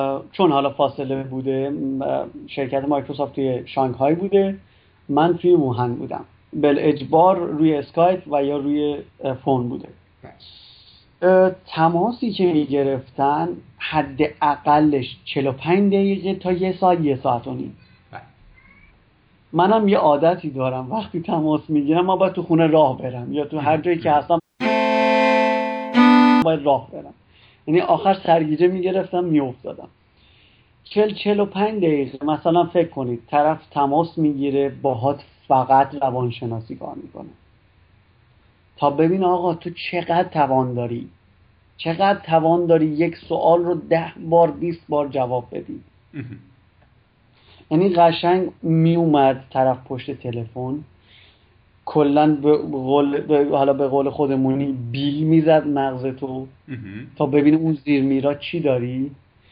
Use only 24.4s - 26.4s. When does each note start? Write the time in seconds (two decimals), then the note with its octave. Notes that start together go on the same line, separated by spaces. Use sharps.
24.61 A3 C4
25.94 B3 D4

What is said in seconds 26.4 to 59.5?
باید راه برم. یعنی آخر سرگیجه می‌گرفتم میافتادم. چل چل و پنج دقیقه مثلا فکر کنید طرف تماس می‌گیره باهات فقط روانشناسی کار می‌کنه. تا ببین آقا تو چقدر توان داری؟ چقدر توان داری یک سوال رو ده بار بیست بار جواب بدی؟ یعنی قشنگ میومد طرف پشت تلفن کلا به قول حالا به قول خودمونی بیل می‌زد مغز تو تا ببینه اون زیر میرا چی داری؟